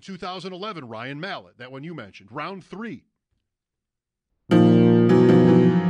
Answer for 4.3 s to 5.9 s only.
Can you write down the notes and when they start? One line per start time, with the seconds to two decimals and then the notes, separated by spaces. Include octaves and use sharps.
4.51 A#2 D#3 F3
5.09 B2 E3 F#3
5.29 D#3 F3
5.48 E3 F#3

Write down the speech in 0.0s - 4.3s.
2011, Ryan Mallett, that one you mentioned, round three.